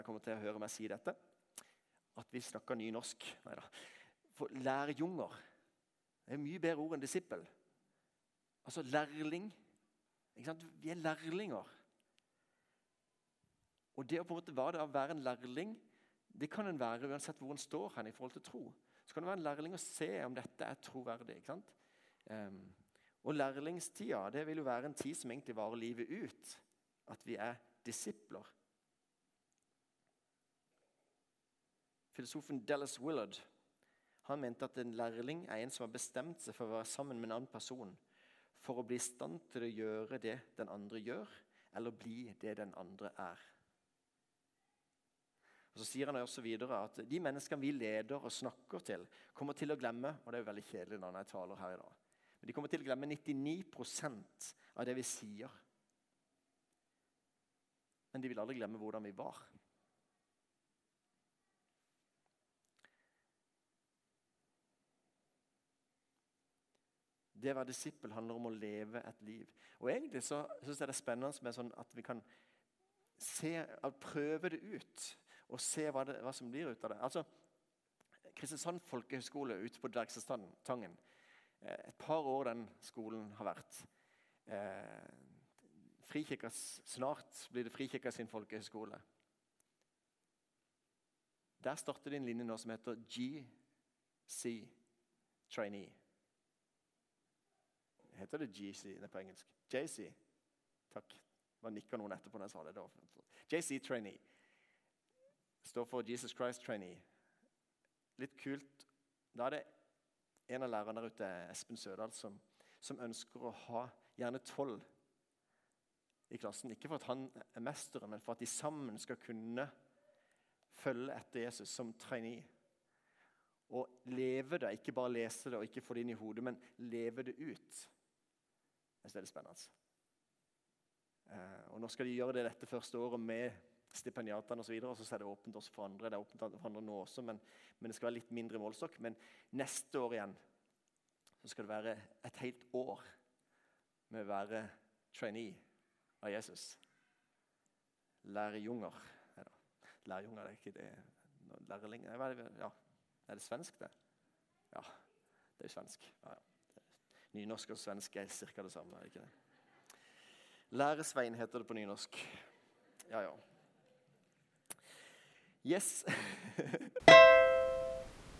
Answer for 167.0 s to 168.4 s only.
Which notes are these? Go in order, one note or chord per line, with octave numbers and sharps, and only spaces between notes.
C5 E5